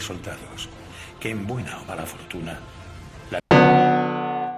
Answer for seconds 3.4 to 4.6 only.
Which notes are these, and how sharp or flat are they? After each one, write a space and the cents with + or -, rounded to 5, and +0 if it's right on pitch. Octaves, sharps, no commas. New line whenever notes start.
D3 +10 F#3 -40 B3 +0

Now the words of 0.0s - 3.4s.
soldados, que en buena o mala fortuna, la